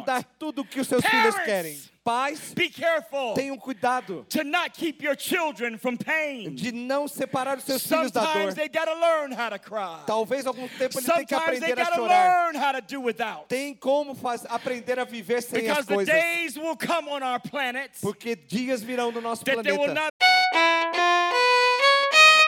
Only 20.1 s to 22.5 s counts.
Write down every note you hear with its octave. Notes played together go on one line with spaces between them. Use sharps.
F#5
E4
F4
B4
C#5
D#5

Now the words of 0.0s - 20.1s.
dar tudo o que os seus filhos querem. Pais, Be careful tenham cuidado to not keep your children from pain. de não separar os seus filhos da dor. Sometimes they got to learn how to cry. Talvez algum tempo ele tenha que Sometimes they aprender a chorar. learn how to do without. Tem como faz, aprender a viver sem Because as the coisas. days will come on our planet Porque dias virão no nosso that there will planeta